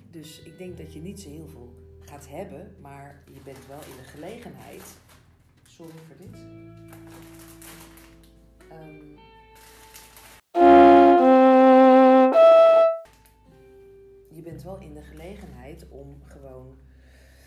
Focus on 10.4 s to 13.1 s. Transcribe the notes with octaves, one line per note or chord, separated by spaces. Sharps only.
C#4 F4
C4
E5